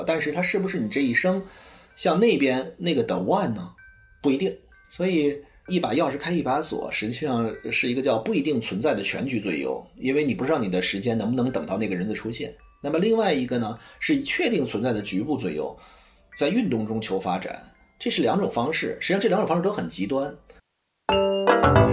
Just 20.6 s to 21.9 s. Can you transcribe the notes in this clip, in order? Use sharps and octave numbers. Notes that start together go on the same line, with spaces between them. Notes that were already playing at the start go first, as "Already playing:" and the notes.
G3 A4 F7
A#3 E4 B4
F1 D3 C#4
A1 E4